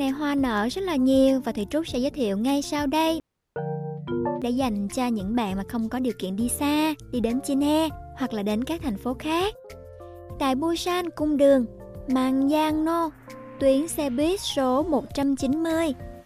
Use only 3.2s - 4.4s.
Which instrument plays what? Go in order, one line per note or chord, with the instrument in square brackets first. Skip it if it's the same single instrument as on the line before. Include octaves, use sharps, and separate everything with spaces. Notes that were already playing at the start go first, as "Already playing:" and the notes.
[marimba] D3 F3 [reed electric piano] A#4 G5
[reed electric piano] C2 G2 A#4 [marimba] B3 F4
[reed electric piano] C#5 D5 A5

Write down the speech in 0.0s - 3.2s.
này, hoa nở rất là nhiều và thầy Trúc sẽ giới thiệu ngay sau đây